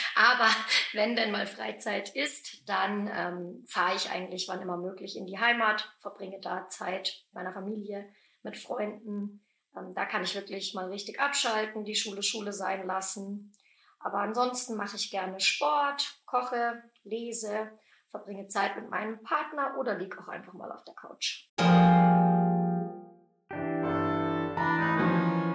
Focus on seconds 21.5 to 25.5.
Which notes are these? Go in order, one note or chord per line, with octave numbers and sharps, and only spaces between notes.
F3 G3 A#3 G#4
E3 D4 G4
G1 A4
E3 D4 A#5 B5
A1 D#4 B5 F#6
D#3 F3 C#4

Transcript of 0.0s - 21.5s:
Aber wenn denn mal Freizeit ist, dann ähm, fahre ich eigentlich wann immer möglich in die Heimat, verbringe da Zeit mit meiner Familie, mit Freunden, da kann ich wirklich mal richtig abschalten, die Schule Schule sein lassen. Aber ansonsten mache ich gerne Sport, koche, lese, verbringe Zeit mit meinem Partner oder liege auch einfach mal auf der Couch.